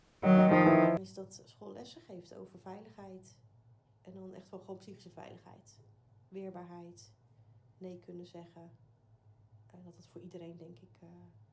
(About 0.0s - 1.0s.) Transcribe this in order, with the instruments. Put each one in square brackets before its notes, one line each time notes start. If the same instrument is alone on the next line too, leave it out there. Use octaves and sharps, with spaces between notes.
[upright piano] D#3 D#4 [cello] F#3
[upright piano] D#3 D#4
[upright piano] D#3 D#4 [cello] F3
[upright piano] E3 E4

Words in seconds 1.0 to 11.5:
is dat school lessen geeft over veiligheid. En dan echt wel gewoon psychische veiligheid. Weerbaarheid. Nee kunnen zeggen. En dat het voor iedereen, denk ik, eh,